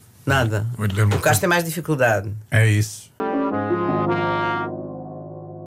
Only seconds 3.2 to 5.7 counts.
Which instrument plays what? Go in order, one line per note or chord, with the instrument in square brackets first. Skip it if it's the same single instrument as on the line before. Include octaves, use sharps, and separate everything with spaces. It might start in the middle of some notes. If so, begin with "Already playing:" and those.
Already playing: [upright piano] F3 A3 C#4 [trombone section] G3
[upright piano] C#4
[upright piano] G#2 [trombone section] G#3
[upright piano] F3
G#1
[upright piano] F3 [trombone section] A#3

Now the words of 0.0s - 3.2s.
Nada. Vou-lhe ler uma O coisa. tem mais dificuldade. É isso.